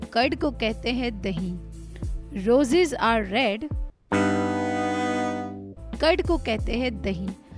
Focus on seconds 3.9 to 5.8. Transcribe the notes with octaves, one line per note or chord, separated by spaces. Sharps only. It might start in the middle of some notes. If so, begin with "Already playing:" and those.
G2 B3 D#4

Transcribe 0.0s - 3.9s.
कर्ड को कहते हैं दही। रोजेज आर रेड